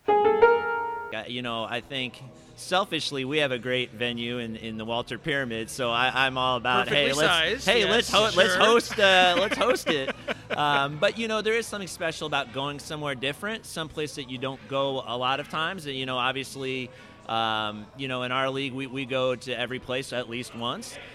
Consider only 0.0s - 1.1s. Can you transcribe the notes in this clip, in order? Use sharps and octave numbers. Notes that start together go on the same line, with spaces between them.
G#4
A4
A#4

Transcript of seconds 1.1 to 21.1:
I, you know, I think selfishly we have a great venue in, in the Walter Pyramid, so I, I'm all about Perfectly hey, let's sized, hey yes, let's ho- let's host uh, let's host it. Um, but you know, there is something special about going somewhere different, someplace that you don't go a lot of times. And you know, obviously, um, you know, in our league, we, we go to every place at least once.